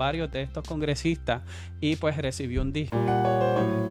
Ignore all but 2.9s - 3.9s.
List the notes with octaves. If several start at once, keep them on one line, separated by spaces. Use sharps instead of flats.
A#2 G3
F#5
C#5
C5
A2 F#3 C#5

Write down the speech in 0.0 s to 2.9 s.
varios de estos congresistas y pues recibió un,